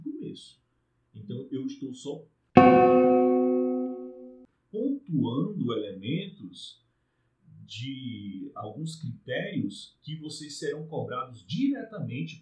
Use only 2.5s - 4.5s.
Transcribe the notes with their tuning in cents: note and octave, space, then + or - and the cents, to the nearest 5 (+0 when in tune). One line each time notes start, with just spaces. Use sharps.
C4 -45 F#4 -15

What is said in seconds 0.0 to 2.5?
começo. Então, eu estou só